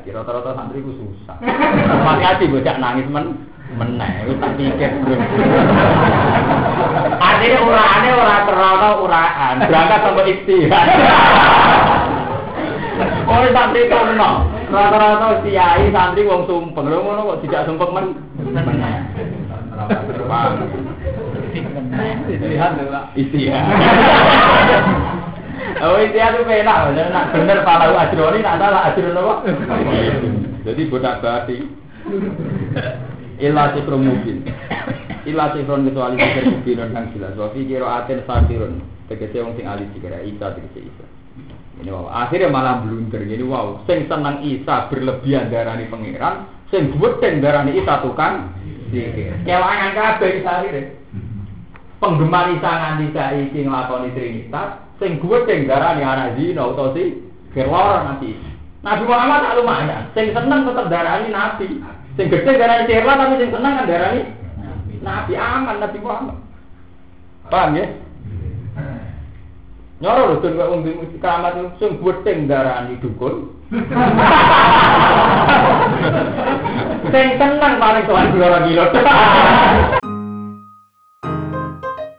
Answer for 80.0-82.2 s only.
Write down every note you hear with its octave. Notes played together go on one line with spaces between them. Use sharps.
G#2 G#3 D#6
F2 C3 D#3 G#3 D#6
C5
C5
D#5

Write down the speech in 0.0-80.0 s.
Rata-rata santri ku susah. Ngaji bocah nangis men meneh. Wis tak pikir, Bro. Artinya uraane ora terlalu uraan, berangkat sama istiadat. Oh, santri kono. Rata-rata kiai santri wong sumpeng. Lho ngono kok tidak sumpeng men. Paham. Lihat dulu. Istihad. Oh istihad itu penak, nak bener palau ajroni, nak salah ajron apa? Jadi bodak bati. Illa sikrum mungkin. Illa sikron kecuali sikir mungkin kang jelas. Wa fi qiraatin satirun. Tegese wong sing ahli sikir Isa tegese Isa. Ini wow, akhirnya malah blunder gini wow, sing senang Isa berlebihan darani pangeran, sing buatin darani Isa tukang. Kelangan kabeh Isa akhirnya penggemar Isa nganti saiki nglakoni trinitas sing guwething darani anak zina utawa si kelor nanti. Nabi Muhammad tak lumayan, sing seneng tetep darani nabi. Sing gede darani sirla tapi sing seneng kan darani nabi aman Nabi Muhammad. Paham ya? Nyoro lho tuh wong di keramat itu sing guwething darani dukun. sing seneng paling tuan gelora gilot.